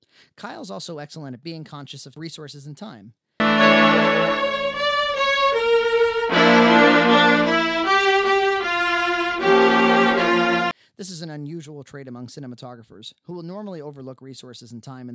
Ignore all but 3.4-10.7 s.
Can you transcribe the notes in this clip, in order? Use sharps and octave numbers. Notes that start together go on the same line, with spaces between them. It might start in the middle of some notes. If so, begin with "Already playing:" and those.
Already playing: E3 A3 D4
C#5
C#5
D5
C#5
A#4
F3 A#3 D4 E4
D4
D4
E4
G4
G4
F4
F3 A#3 C#4 G4
F4